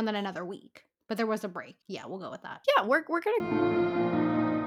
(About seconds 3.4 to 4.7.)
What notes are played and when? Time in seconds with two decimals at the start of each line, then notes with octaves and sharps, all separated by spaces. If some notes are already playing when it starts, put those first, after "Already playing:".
Already playing: A1 A2 A3 D#4 F4
3.50 A2 A3 D#4
3.71 A#1
3.92 A#2 F3
4.13 A#1 D#4
4.33 A#2 F3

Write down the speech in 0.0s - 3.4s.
and then another week but there was a break. Yeah, we'll go with that. Yeah, we're we're gonna